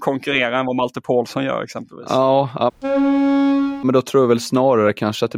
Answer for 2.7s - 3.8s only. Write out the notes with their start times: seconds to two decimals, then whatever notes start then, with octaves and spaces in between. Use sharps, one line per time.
2.84 C#4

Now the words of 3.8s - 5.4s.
men då tror jag väl snarare kanske att det